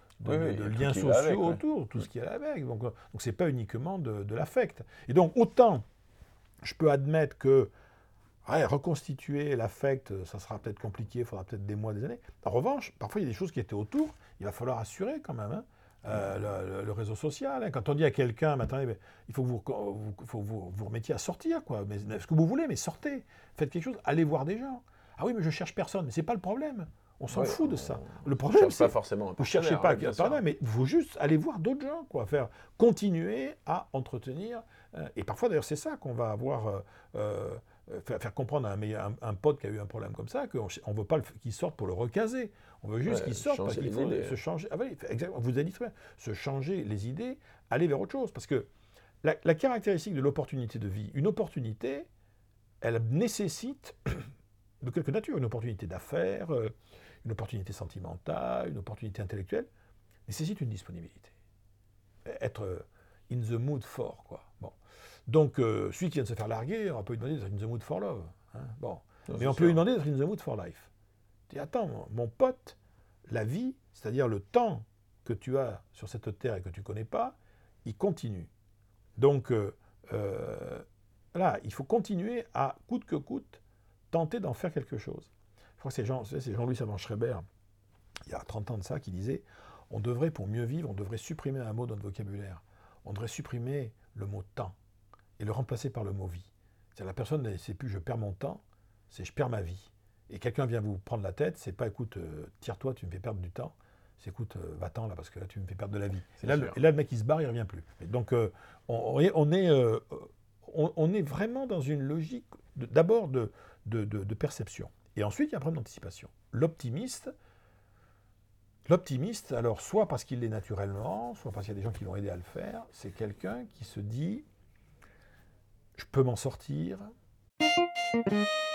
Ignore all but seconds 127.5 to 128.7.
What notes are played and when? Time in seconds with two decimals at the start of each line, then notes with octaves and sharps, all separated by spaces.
127.60 D#4 F5
127.77 F4
127.96 F5
128.14 A#3
128.27 G3
128.31 G#3 D#5